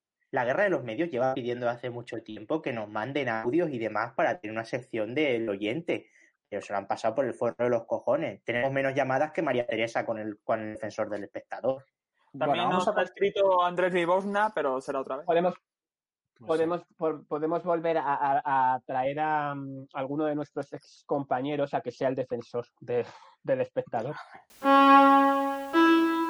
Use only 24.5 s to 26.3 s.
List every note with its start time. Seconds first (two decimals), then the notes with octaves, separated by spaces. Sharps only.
24.63 C#4
25.74 E4